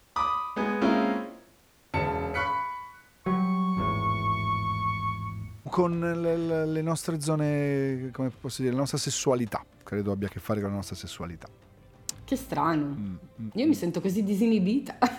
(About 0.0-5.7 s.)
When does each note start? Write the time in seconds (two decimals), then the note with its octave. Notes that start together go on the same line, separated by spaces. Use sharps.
0.16 B5 D6 D#6
0.56 G#3 B3 G#5
0.81 G#3 A#3 C4 C#4 E4 F4
1.94 E1 C#3 C#4 A5 C#7
2.34 B5 C#6 F#6 B6 C#7
3.26 F#3 G3 C#6
3.77 G#1 E2 A2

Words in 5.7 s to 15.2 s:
con le, le- le nostre zone, come posso dire, la nostra sessualità. Credo abbia a che fare con la nostra sessualità. Che strano. Mm, mm. Io mi sento così disinibita.